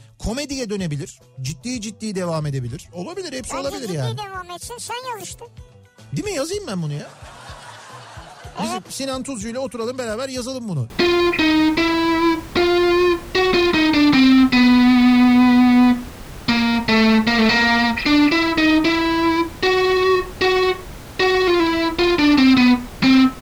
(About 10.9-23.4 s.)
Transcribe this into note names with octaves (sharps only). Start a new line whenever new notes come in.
F4
D#4
E4
F4
F#4
F4
D#4
D4
C4
B3
A#3
A3
A#3
A3
A#3
D4
E4
D#4
E4
F#4
F#4
F#4
F4
E4
F4
D4
C4
B3
C4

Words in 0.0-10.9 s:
Komediye dönebilir. Ciddi ciddi devam edebilir. Olabilir hepsi Bence olabilir ciddi yani. devam etsin sen yaz işte. Değil mi yazayım ben bunu ya? Bizim Evet. Sinan Tuzcu ile oturalım beraber yazalım bunu.